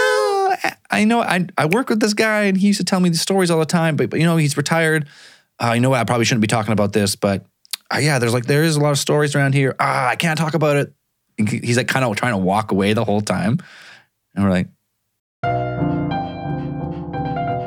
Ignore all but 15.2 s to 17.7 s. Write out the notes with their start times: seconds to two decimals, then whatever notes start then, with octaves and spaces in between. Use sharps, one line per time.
15.43 B1 B2 F5
15.77 G1 F2 D3 F3
16.11 G1 F2 D3 G5
16.45 D2 C3 F3
16.80 E2 D3 F3
17.13 E1 D2 C3 E3 G5
17.25 G5
17.36 F5
17.47 B2 F5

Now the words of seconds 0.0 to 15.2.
Well, I know I, I work with this guy and he used to tell me these stories all the time, but, but you know, he's retired. Uh, you know what? I probably shouldn't be talking about this, but uh, yeah, there's like, there is a lot of stories around here. Ah, I can't talk about it. And He's like kind of trying to walk away the whole time. And we're like,